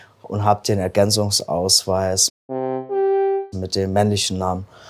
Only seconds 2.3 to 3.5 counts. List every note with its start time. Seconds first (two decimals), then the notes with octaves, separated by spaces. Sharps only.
2.49 C3
2.90 G4